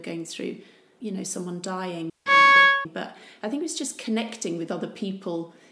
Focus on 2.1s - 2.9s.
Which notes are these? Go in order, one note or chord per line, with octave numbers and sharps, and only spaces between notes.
C#5